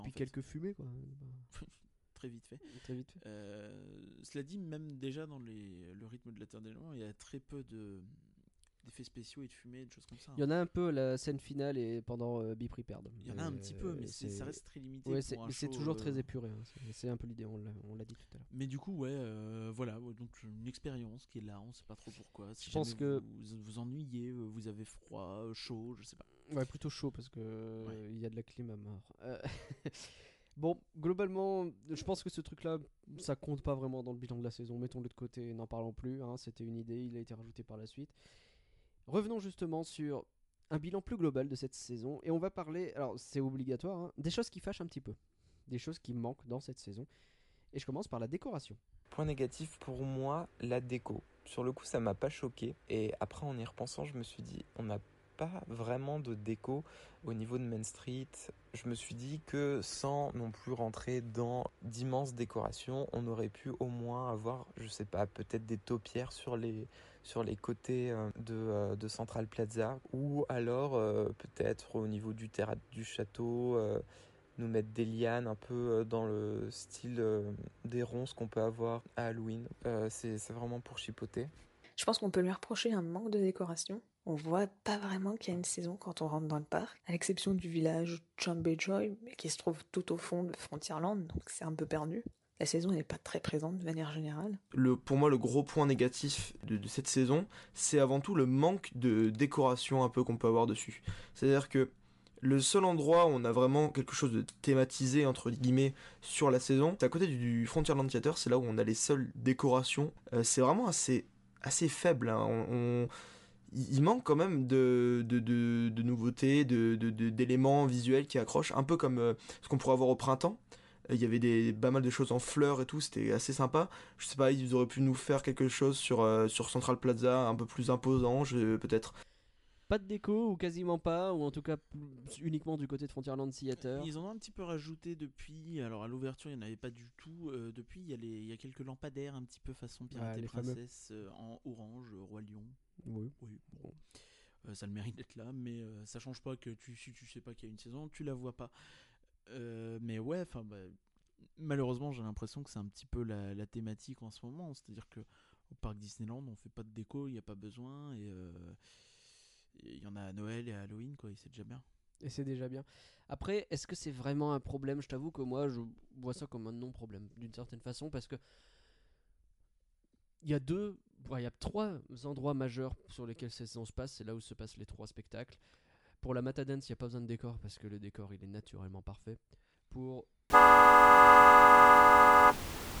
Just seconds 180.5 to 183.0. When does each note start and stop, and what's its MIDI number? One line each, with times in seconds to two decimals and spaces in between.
180.53 182.50 59
180.53 182.50 62
180.53 182.50 68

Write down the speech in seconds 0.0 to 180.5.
puis en fait. quelques fumées quoi. Très vite fait. Très vite fait. Euh, cela dit, même déjà dans les, le rythme de la Terre des Géants, il y a très peu de d'effets spéciaux et de fumée, de choses comme ça. Il y en a un peu la scène finale et pendant euh, Be Prepared. Il y en a un petit peu, mais euh, c'est- ça reste très limité. Ouais, c'est toujours euh, très épuré. hein. C'est- C'est un peu l'idée, on l'a on l'a dit tout à l'heure. Mais du coup, ouais, euh, voilà, ouais, donc une expérience qui est là, on sait pas trop pourquoi. Si Je pense que- vous vous ennuyez, euh, vous avez froid, euh, chaud, je sais pas. Ouais, plutôt chaud parce que Ouais. euh, il y a de la clim à mort. Euh, bon, globalement, je pense que ce truc-là, ça compte pas vraiment dans le bilan de la saison. Mettons-le de côté, n'en parlons plus. hein. C'était une idée, il a été rajouté par la suite. Revenons justement sur un bilan plus global de cette saison et on va parler, alors c'est obligatoire, hein, des choses qui fâchent un petit peu, des choses qui manquent dans cette saison. Et je commence par la décoration. Point négatif pour moi, la déco. Sur le coup, ça m'a pas choqué. Et après, en y repensant, je me suis dit, on n'a pas vraiment de déco au niveau de Main Street. Je me suis dit que sans non plus rentrer dans d'immenses décorations, on aurait pu au moins avoir, je sais pas, peut-être des taupières sur les, sur les côtés euh, de, euh, de Central Plaza ou alors euh, peut-être au niveau du théâtre du château. nous mettre des lianes un peu dans le style des ronces qu'on peut avoir à Halloween. C'est vraiment pour chipoter. Je pense qu'on peut lui reprocher un manque de décoration. On voit pas vraiment qu'il y a une saison quand on rentre dans le parc, à l'exception du village Jumbo Joy, mais qui se trouve tout au fond de Frontierland, donc c'est un peu perdu. La saison n'est pas très présente de manière générale. Le, pour moi, le gros point négatif de, cette saison, c'est avant tout le manque de décoration un peu qu'on peut avoir dessus. C'est-à-dire que le seul endroit où on a vraiment quelque chose de thématisé, entre guillemets, sur la saison, c'est à côté du, Frontierland Theater, c'est là où on a les seules décorations. Euh, c'est vraiment assez, assez faible. hein. Il manque quand même de, de, de, de nouveautés, de, de- de- d'éléments visuels qui accrochent, un peu comme euh, ce qu'on pourrait avoir au printemps. Euh, Il y avait des, pas mal de choses en fleurs et tout, c'était assez sympa. Je sais pas, ils auraient pu nous faire quelque chose sur, euh, sur Central Plaza, un peu plus imposant, peut-être. Pas de déco ou quasiment pas, ou en tout cas uniquement du côté de Frontierland Theater. Ils en ont un petit peu rajouté depuis. Alors à l'ouverture, il n'y en avait pas du tout. Euh, depuis, il y, a les- il y a quelques lampadaires un petit peu façon Pirate Ah, et. Princesse euh, en orange, Roi Lion. Oui. Oui, bon. Euh, ça a le mérite d'être là, mais euh, ça change pas que tu, si tu sais pas qu'il y a une saison, tu la vois pas. Euh, mais ouais, enfin, bah, malheureusement, j'ai l'impression que c'est un petit peu la, la thématique en ce moment. C'est-à-dire que au parc Disneyland, on fait pas de déco, il n'y a pas besoin, et il y en a à Noël et à Halloween, quoi, et c'est déjà bien. Et c'est déjà bien. Après, est-ce que c'est vraiment un problème? Je t'avoue que moi, je vois ça comme un non-problème, d'une certaine façon, parce que il y a deux, il y a trois endroits majeurs sur lesquels cette saison se passe. C'est là où se passent les trois spectacles. Pour la Matadance, il n'y a pas besoin de décor parce que le décor, il est naturellement parfait. Pour